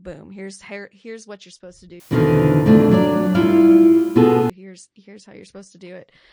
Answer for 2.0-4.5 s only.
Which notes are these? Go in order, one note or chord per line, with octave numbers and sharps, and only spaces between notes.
E2 B2 D3 D#3 C4 F5
F2 B2 A3 D4
F#3 D4 D5
G3 E4 F4 E5 F5
B2 B3 F4 F#4 G#4 A4